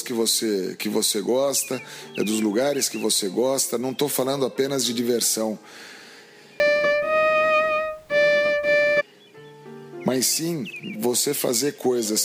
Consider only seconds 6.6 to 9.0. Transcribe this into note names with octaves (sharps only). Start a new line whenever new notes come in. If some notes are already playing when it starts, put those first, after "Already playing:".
Already playing: D5
D#5
D5
D5